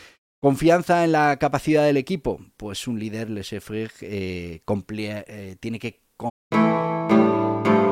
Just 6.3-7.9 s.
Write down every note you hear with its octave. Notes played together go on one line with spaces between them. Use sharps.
E3 A3 E4
A2 G3 D4
G2 F3 A3